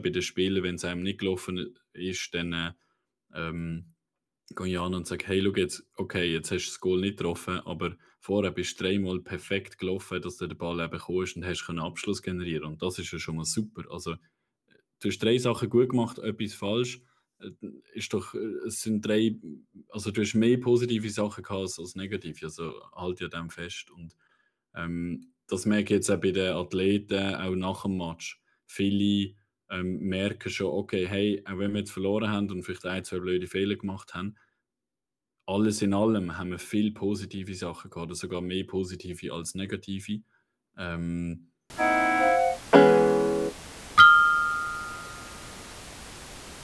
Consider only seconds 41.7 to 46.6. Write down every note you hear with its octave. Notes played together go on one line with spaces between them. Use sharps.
A#3 C4 D#4 E4 F#5
C5 F5
E3 G#3 B3 C#4 G#4
D#6 F6 G7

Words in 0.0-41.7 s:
bei den Spielen, wenn es einem nicht gelaufen ist, dann ähm, gehe ich an und sage, hey, schau jetzt, okay, jetzt hast du das Goal nicht getroffen, aber vorher bist du dreimal perfekt gelaufen, dass du den Ball eben kommst und hast einen Abschluss generieren und das ist ja schon mal super. Also du hast drei Sachen gut gemacht, etwas falsch, äh, ist doch, äh, es sind drei, also du hast mehr positive Sachen gehabt als negative, also halt ja dem fest und ähm, das merke ich jetzt auch bei den Athleten, auch nach dem Match viele ähm, merken schon, okay, hey, auch wenn wir jetzt verloren haben und vielleicht ein, zwei blöde Fehler gemacht haben, alles in allem haben wir viel positive Sachen gehabt, sogar mehr positive als negative. Ähm,